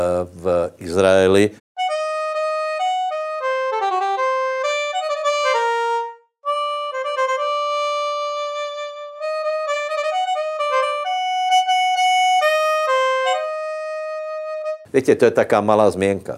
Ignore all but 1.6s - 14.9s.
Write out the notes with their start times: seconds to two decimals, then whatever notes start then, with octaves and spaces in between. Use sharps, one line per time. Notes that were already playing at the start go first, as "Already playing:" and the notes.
1.78 F#5
1.89 D#5
2.34 D#5
2.79 F#5
3.11 D#5
3.41 C5
3.71 A4
3.81 G4
3.90 F#4
4.00 G4
4.17 C5
4.63 D5
4.93 F#5
5.01 D#5
5.09 D5
5.15 D#5
5.23 D5
5.44 C5
5.54 A#4
6.46 D5
6.92 C5
7.04 D5
7.16 C5
7.28 C5
7.37 D5
9.21 D#5
9.44 D#5
9.67 D5
9.89 D#5
9.97 D5
10.03 D#5
10.13 F#5
10.25 F#5
10.35 D#5
10.59 D5
10.72 C5
10.82 D5
11.05 F#5
11.50 F#5
11.68 F#5
11.96 F#5
12.41 D#5
12.87 C5
13.26 F#5
13.34 D#5
14.64 D#5